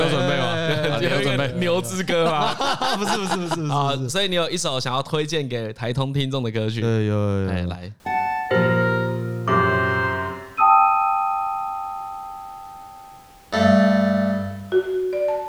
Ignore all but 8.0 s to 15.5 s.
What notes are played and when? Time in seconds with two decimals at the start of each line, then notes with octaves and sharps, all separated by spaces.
8.06 F#5 A5
8.51 A#2 F3 G4 A#4 C5 A#6
9.48 F#2 C3 C5 D6
10.57 G5 A5 D#6 E6 D#7
13.53 G2 A3
14.72 F#4
15.13 D5
15.28 A5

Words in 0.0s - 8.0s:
你有准备吗？你有准备牛之歌吗？不是不是不是啊，所以你有一首想要推荐给台通听众的歌曲？对，有。来来。